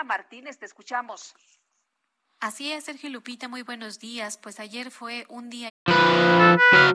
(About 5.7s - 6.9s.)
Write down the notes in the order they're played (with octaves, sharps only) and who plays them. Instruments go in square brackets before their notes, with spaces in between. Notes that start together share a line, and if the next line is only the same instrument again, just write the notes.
[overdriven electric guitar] F3 B4
[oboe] A4
B4
[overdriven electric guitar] F#3 F5